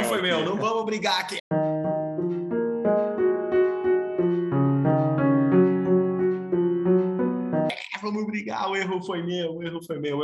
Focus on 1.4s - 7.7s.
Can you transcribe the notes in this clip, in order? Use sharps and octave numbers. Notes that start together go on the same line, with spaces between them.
D#3
D#3
F3
A#3
G#3
F#4
F#4
F#4
F3
C#3
D#3
C#4
F#3
F#3
F#4
F3
F#3
B3
D#3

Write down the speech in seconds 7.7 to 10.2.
É, vamos brigar. O erro foi meu. O erro foi meu.